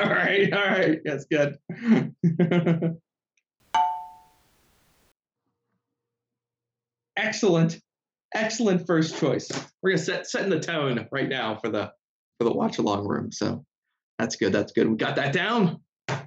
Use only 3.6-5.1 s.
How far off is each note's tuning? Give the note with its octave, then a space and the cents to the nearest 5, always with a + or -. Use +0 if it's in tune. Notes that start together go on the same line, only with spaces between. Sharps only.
F#5 -25 A5 +15